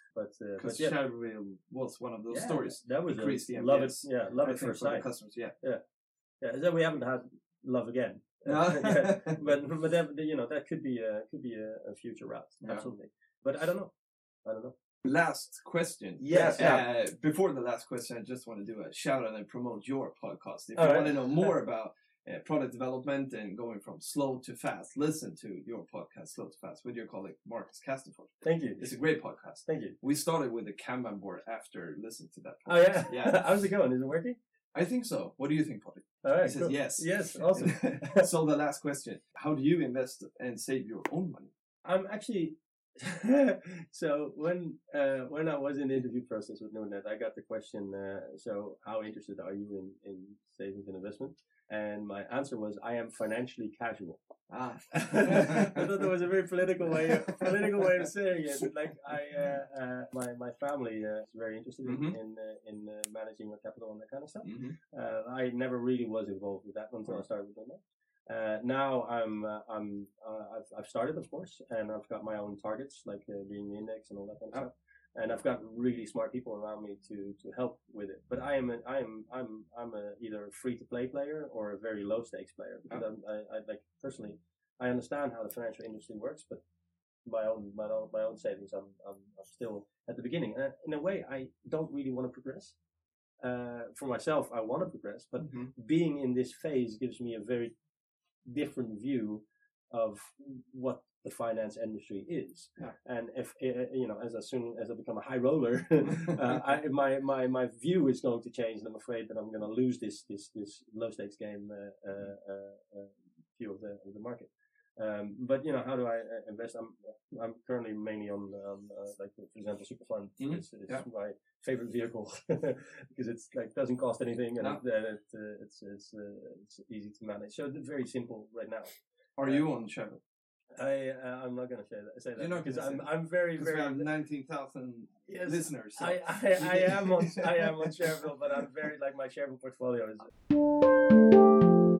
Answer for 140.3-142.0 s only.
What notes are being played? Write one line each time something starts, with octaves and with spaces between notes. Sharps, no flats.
D4
C5
A3
G4
F3